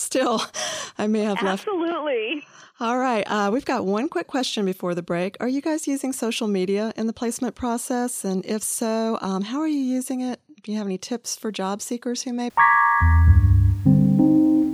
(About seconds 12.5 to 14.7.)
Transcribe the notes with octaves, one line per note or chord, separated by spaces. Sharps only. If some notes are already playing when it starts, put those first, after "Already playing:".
A#5 C#6 D6 G#6 A#6 B6
E2
C#2 G2
D3 G3 C4
C4 D#4